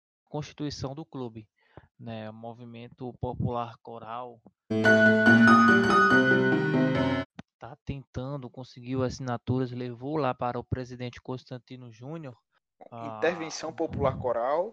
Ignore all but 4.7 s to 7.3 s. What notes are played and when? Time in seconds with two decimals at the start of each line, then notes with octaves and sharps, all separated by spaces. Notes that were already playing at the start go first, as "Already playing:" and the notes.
Already playing: A2
4.84 A3 F#6
5.06 A3
5.26 A#2 F#6
5.47 A#2 D#6
5.68 G3 F#6
5.84 F#6
5.89 G3 D#6
6.10 C3 F#6
6.31 G3
6.52 D#3
6.74 C3
6.95 F#2